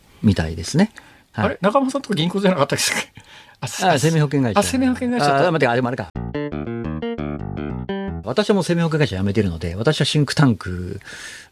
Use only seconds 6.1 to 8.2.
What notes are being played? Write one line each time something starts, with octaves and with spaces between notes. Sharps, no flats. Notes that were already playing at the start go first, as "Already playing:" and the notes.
A#1
D3
D2
A#2
D#2
A#3
D2
G1
D2
B1
G3
E2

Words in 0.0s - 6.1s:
みたいですね。はいあれ？中間さんとこ銀行じゃなかったっけああ、生命保険会社。あ、生命保険会社あ、待って、あれもあれか。